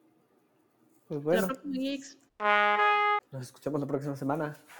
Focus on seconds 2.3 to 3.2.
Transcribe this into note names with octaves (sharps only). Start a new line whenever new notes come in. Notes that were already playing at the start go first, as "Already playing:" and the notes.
G#3
G#4